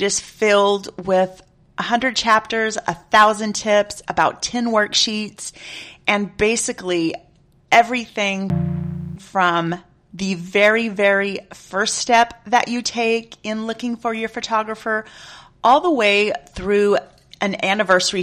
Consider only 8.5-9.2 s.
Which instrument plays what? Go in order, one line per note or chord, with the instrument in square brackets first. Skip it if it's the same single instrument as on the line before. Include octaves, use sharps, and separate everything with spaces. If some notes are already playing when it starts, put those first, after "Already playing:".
Already playing: [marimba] F2 D3 F3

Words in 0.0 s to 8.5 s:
is filled with 100 chapters, a thousand tips, about 10 worksheets, and basically everything